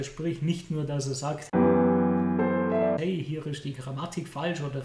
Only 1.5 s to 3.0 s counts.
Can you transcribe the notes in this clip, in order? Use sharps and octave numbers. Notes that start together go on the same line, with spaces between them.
F#2 E3 B3 G4 B4
A4 C5
E5
D5